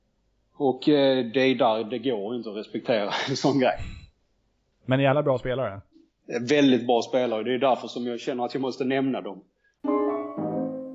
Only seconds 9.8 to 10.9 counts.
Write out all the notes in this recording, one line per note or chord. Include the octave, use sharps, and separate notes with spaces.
D4 D#4 G#4 D5 C6
E5 C#6
A1 D#4
C4